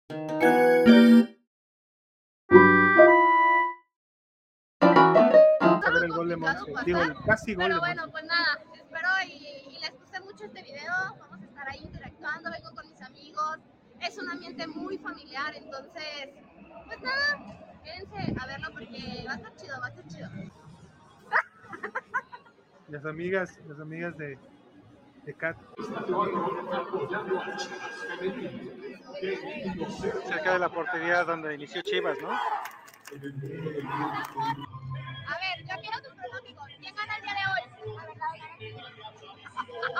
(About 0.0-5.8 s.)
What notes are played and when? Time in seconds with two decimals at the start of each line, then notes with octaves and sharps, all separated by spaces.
0.10 D#3
0.29 D#4
0.41 E3 F#3 B3 F#6 G#6 C#7
0.86 A#3 G4 D5
2.51 G2 F#3 G4 B5
2.95 E4 F4 D#5
3.08 B5
4.82 F3 D4 E4 D5 G5
4.96 E3 C#4 F#4 A#4 B5
5.15 A3 B3 F#4 A4 E5
5.30 C#5 D#5
5.60 D#3 F3 G#3 E4